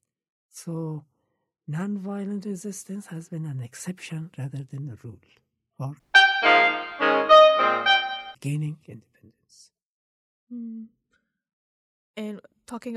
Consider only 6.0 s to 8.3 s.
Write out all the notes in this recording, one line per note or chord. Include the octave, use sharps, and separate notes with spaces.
G5
G#2 F3 A#3 D#4 F5
G#2 D#3 G#3 C#4
D#5
A#2 G#3 C4
G5